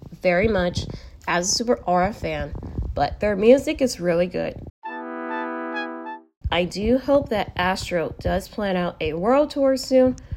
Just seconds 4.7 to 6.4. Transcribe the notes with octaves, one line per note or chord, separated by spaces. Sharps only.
B3 E4 G4 A5
A5
G#5
A5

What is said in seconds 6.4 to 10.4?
I do hope that Astro does plan out a world tour soon